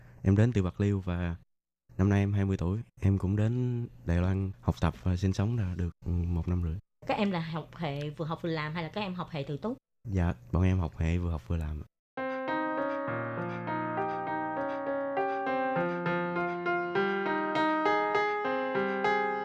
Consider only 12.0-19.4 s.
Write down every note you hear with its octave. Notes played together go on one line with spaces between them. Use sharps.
C4
D#4
C#4
A#2
F3
D#4
G4
D#4
C#4
C#4
G4
C4
F3
F3
F4
F4
G3
D#4
D#4
G#4
G#4
C4
G3
G#4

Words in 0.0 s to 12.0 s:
Em đến từ Bạc Liêu và năm nay em 20 tuổi. Em cũng đến Đài Loan học tập và sinh sống là được ừ, một năm rưỡi. Các em là học hệ vừa học vừa làm hay là các em học hệ tự túc? Dạ bọn em học hệ vừa học vừa làm.